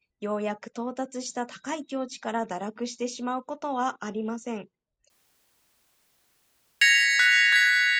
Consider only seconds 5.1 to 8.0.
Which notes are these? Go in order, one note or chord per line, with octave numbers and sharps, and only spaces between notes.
G#6 A#6 B6 C#7 F7
F#6 B6
G#6 B6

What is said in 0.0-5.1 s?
ようやく到達した高い境地から堕落してしまうことはありません。